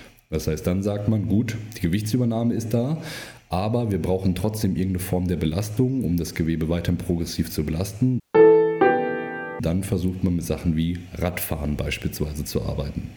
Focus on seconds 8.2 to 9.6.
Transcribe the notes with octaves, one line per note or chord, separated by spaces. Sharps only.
E3 A4
B3 G4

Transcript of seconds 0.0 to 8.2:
Das heißt, dann sagt man, gut, die Gewichtsübernahme ist da, aber wir brauchen trotzdem irgendeine Form der Belastung, um das Gewebe weiterhin progressiv zu belasten.